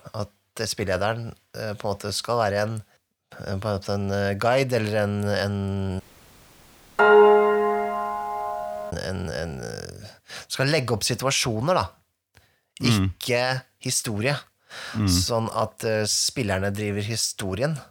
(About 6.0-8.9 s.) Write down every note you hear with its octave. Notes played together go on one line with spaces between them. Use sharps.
G#3 F5 A#5